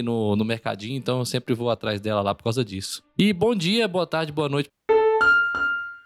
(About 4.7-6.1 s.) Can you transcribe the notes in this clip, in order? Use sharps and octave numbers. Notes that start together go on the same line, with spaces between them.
A4
F6
F6